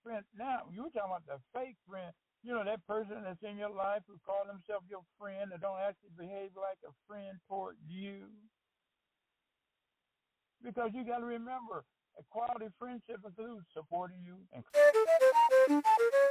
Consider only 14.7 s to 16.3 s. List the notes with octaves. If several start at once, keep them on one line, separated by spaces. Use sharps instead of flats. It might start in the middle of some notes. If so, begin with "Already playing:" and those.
D5
A4
E5
C5
A#5
C5
D4
A5
A#4
C#5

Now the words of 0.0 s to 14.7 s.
friend. Now you were talking about the fake friend. You know that person that's in your life who call themselves your friend and don't actually behave like a friend toward you. Because you got to remember, a quality friendship includes supporting you and